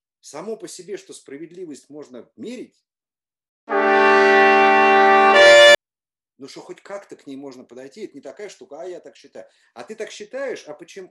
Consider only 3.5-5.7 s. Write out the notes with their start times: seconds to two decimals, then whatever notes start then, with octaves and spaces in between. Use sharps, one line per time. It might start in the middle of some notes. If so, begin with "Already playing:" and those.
3.69 A3 D4 G4
5.33 F4 A#4 D5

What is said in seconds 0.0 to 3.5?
само по себе, что справедливость можно мерить,